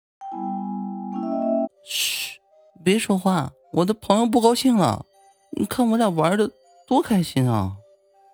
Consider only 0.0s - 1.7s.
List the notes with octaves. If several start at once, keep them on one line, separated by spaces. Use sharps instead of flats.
G5
G3 B3 E4 G#5
A#3 C#4 E4 G5
E5
D#5
E5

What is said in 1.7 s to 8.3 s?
嘘，别说话，我的朋友不高兴了。你看我俩玩的多开心啊！